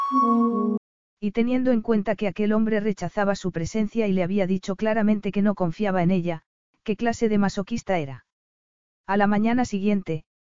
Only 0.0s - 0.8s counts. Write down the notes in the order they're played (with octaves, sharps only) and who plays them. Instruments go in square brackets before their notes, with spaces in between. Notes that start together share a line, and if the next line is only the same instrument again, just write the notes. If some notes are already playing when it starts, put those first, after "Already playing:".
Already playing: [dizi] C#6
[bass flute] C4
A#3
G#3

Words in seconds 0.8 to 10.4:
Y teniendo en cuenta que aquel hombre rechazaba su presencia y le había dicho claramente que no confiaba en ella, ¿qué clase de masoquista era? A la mañana siguiente,